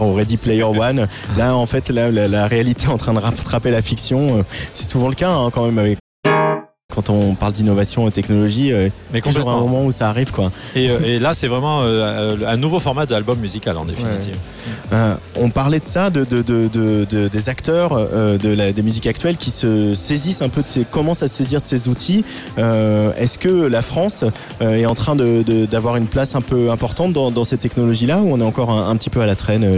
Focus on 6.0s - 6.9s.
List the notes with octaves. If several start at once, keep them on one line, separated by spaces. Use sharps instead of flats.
D#3 G3 A#3 D#4 G#4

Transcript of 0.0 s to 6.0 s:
ou Ready Player One. Là, en fait, là, la, la réalité est en train de rattraper la fiction. C'est souvent le cas, hein, quand même, avec-